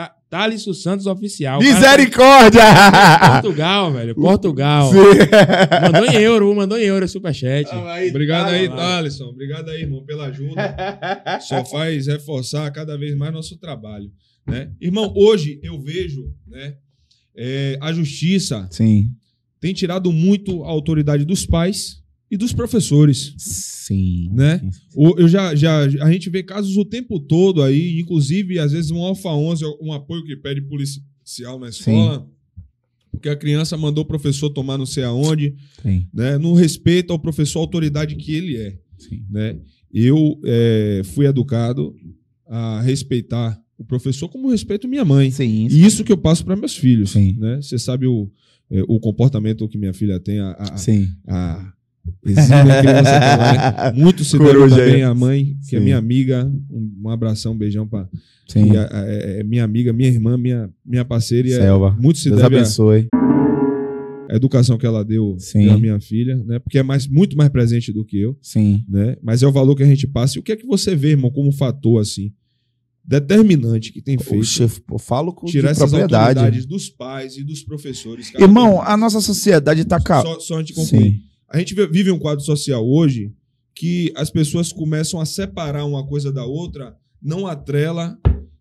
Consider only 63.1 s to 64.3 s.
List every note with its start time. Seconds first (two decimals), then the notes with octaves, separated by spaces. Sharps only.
63.13 F2
63.21 C3
63.30 D3
63.38 C#3